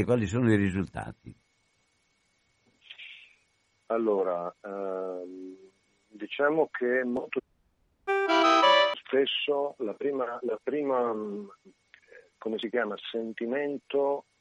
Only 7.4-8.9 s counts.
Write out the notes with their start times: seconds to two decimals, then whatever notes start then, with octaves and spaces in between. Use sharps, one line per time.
8.08 G4
8.28 E4 G4 F5 B5
8.44 G5 D#6 E6
8.62 C#5 D5 B5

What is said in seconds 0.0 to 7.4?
quali sono i risultati? Allora, ehm, diciamo che molto